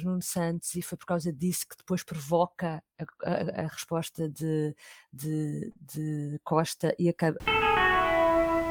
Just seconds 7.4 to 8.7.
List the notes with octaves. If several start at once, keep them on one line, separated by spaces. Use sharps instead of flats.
A4
G#4
F#4
E4